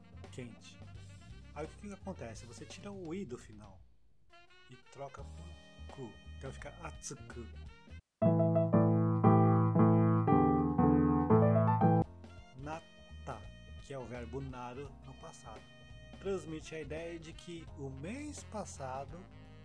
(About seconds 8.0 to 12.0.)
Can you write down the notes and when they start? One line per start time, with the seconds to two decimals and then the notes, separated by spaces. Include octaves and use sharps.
8.22 A2 E5
8.25 E3
8.39 E5
8.55 E5
8.73 A2 E3 D5
9.24 A2 E3 G4
9.75 A2 E3
10.27 E2 D3 G4
10.78 E2 D3
11.30 A2 E3 A4
11.42 D5
11.55 E5
11.67 A5
11.81 A2 E3 G5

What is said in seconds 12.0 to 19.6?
Nata, que é o verbo naru no passado. Transmite a ideia de que o mês passado